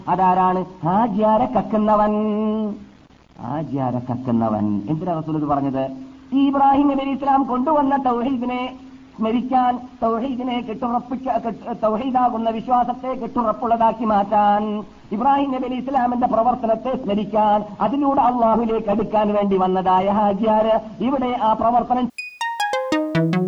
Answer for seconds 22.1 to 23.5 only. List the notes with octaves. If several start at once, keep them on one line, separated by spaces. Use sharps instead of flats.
D#7
A#5
G#5
C5
D#4
E3
F#3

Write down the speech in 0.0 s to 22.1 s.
അതാരാണ്? ആജ്യാര കക്കുന്നവൻ. ആചാര കക്കുന്നവൻ. എന്തിനാ റസൂൽ പറഞ്ഞത്? ഈ ഇബ്രാഹിം നബി ഇസ്ലാം കൊണ്ടുവന്ന തൗഹീദിനെ സ്മരിക്കാൻ തൗഹീദിനെ കെട്ടുറപ്പിക്ക കെട്ട്- തൗഹീദാകുന്ന വിശ്വാസത്തെ കെട്ടുറപ്പുള്ളതാക്കി മാറ്റാൻ ഇബ്രാഹിം നബി അലി ഇസ്ലാമിന്റെ പ്രവർത്തനത്തെ സ്മരിക്കാൻ അതിലൂടെ അള്ളാഹുലേക്ക് അടുക്കാൻ വേണ്ടി വന്നതായ ഹാജിയാര് ഇവിടെ ആ പ്രവർത്തനം